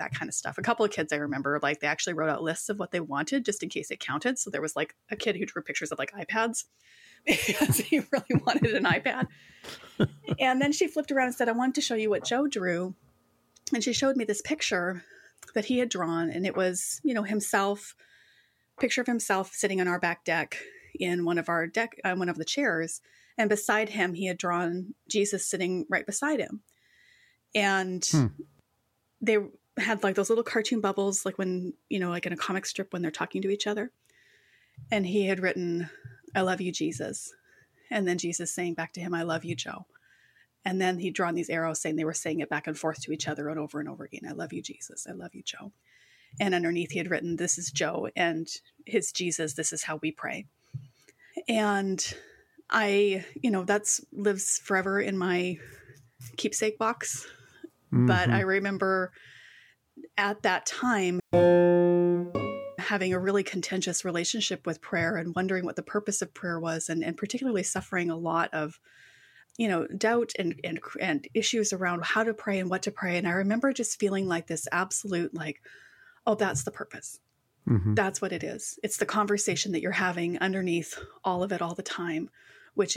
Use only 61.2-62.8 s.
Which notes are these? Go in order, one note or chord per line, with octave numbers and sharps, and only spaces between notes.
F3
C#5